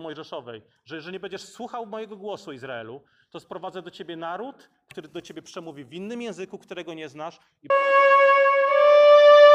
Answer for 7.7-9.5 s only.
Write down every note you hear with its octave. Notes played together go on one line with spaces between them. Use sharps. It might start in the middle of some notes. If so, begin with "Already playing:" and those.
Already playing: C#5
D5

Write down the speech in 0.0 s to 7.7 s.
Mojżeszowej, że jeżeli nie będziesz słuchał mojego głosu Izraelu, to sprowadzę do ciebie naród, który do ciebie przemówi w innym języku, którego nie znasz i